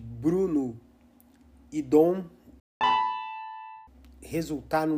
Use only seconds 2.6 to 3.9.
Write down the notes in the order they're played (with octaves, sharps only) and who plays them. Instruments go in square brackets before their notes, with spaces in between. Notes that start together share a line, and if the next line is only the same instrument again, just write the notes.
[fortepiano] A5 B5